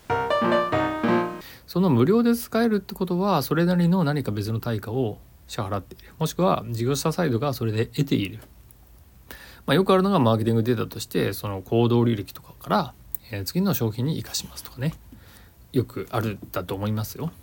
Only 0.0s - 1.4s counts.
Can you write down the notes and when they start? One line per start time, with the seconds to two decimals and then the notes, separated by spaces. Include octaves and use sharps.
0.10 C2 A#4
0.30 D5
0.41 A#2 F3
0.52 D5
0.72 C2 D#4
1.03 A#2 F3